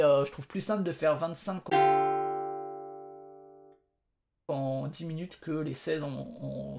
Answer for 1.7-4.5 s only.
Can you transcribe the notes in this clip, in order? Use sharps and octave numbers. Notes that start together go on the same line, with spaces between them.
D3 F4 G4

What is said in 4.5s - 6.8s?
en 10 minutes que les 16 en,